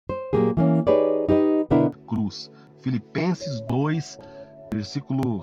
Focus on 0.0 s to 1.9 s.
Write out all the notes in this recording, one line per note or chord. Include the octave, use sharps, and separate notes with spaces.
C5
A#2 D3 F#3 A#3 G4 G#4
E3 A#3 C#4
D#4 G4 G#4 B4 C#5 D5
D#4 G4 B4 D#5
B2 D3 B3 D4 E4 A#4